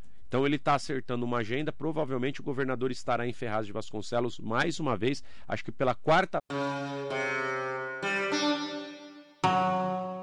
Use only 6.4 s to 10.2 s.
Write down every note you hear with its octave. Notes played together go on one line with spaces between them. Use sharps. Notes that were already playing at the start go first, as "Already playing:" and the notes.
C#3
C3
G3
D4
F#3